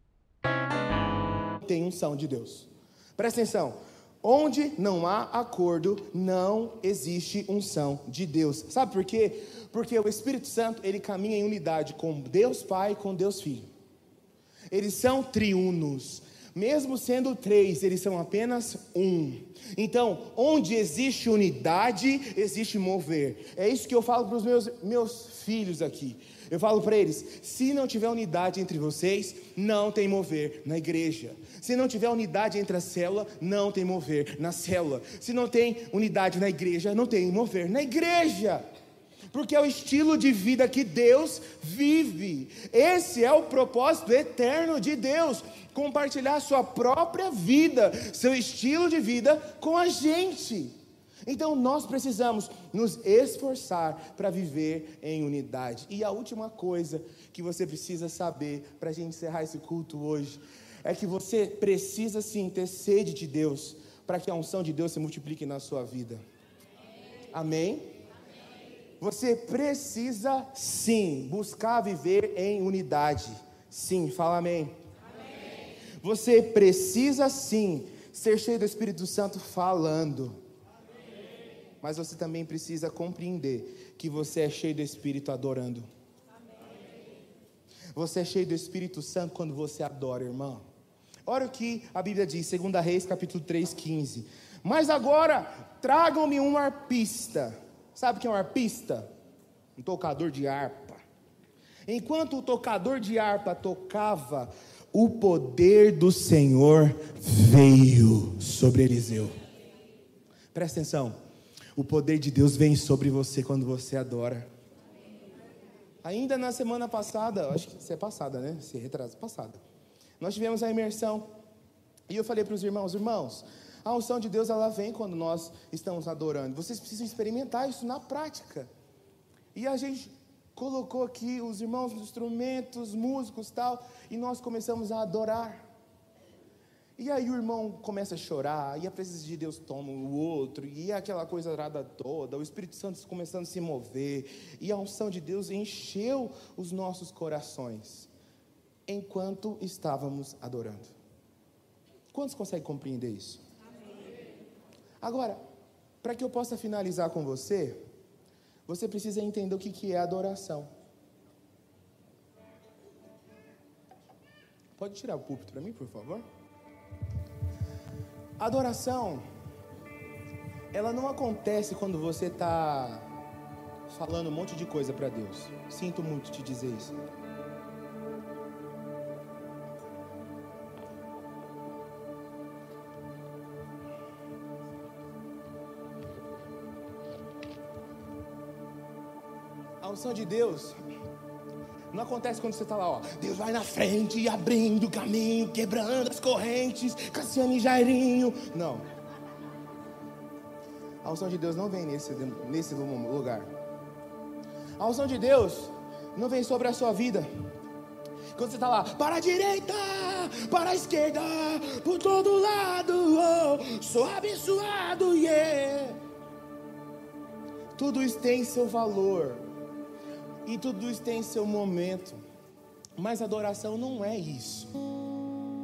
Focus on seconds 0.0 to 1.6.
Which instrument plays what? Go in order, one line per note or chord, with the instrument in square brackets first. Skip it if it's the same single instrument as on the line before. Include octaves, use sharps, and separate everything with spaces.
[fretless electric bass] C3 [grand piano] C4 D#4 E4 [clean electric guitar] C#4
[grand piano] G#3 B3 D4
[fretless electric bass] G1 C#4 [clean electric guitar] G#2 E3